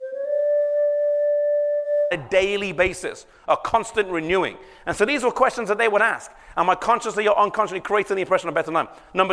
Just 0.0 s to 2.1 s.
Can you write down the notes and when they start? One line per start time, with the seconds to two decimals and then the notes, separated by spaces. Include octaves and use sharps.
0.01 C5
0.13 C#5
0.25 D5
1.83 D5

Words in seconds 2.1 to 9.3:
a daily basis, a constant renewing. And so these were questions that they would ask. Am I consciously or unconsciously creating the impression of better time? Number